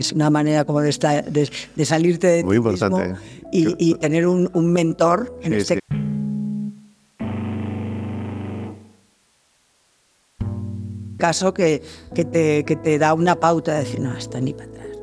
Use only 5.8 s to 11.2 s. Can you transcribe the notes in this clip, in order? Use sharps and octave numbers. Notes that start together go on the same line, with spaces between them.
D3 G#3
G2 B2 A3
G2 A#2